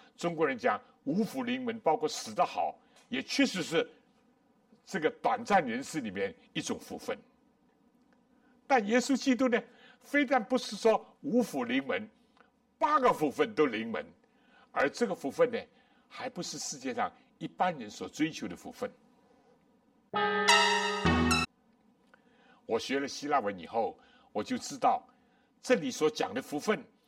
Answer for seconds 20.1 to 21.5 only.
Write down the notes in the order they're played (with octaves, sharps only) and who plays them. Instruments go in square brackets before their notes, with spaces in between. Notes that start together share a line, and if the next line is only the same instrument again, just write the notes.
[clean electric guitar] G3 G#4
[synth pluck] E5 A#5
E2 F#4
E6